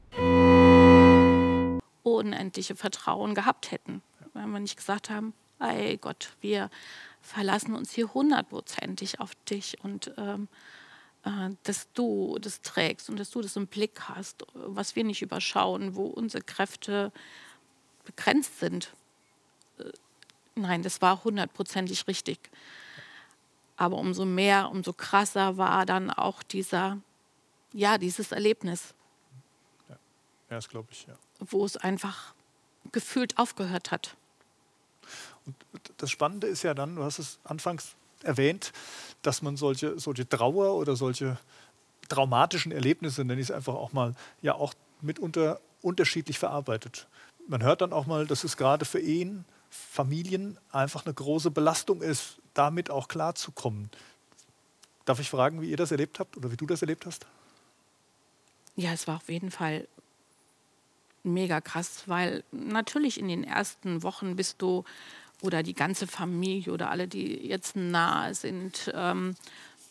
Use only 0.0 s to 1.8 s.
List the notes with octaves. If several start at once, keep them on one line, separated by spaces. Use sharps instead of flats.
F2 B4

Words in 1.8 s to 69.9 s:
unendliche Vertrauen gehabt hätten wenn wir nicht gesagt haben, ey Gott, wir verlassen uns hier hundertprozentig auf dich und ähm, äh, dass du das trägst und dass du das im Blick hast, was wir nicht überschauen, wo unsere Kräfte begrenzt sind. Äh, nein, das war hundertprozentig richtig. Aber umso mehr, umso krasser war dann auch dieser, ja, dieses Erlebnis. Ja, das glaube ich, ja. Wo es einfach gefühlt aufgehört hat. Und das Spannende ist ja dann, du hast es anfangs erwähnt, dass man solche, solche Trauer oder solche traumatischen Erlebnisse, nenne ich es einfach auch mal, ja auch mitunter unterschiedlich verarbeitet. Man hört dann auch mal, dass es gerade für Ehen, Familien einfach eine große Belastung ist, damit auch klarzukommen. Darf ich fragen, wie ihr das erlebt habt oder wie du das erlebt hast? Ja, es war auf jeden Fall mega krass, weil natürlich in den ersten Wochen bist du oder die ganze Familie oder alle, die jetzt nahe sind, ähm,